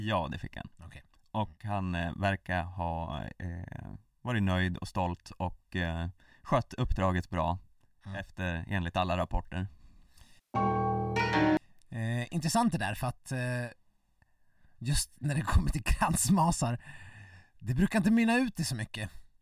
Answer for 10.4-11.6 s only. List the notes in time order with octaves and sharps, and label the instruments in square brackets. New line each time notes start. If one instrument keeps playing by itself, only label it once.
[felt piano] D#1 G5 C#6
[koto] A#4 B4
D3 D#3 F#3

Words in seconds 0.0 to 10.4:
ja det fick han. Okej. Och han eh, verkar ha eh, varit nöjd och stolt och eh, skött uppdraget bra Mm. efter, enligt alla rapporter.